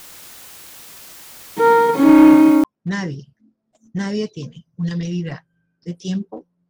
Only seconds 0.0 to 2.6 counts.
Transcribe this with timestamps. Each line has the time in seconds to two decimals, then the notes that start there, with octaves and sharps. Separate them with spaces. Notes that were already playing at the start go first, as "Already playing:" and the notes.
1.58 A#4
1.96 C#4 D#4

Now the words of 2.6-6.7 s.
nadie, nadie tiene una medida de tiempo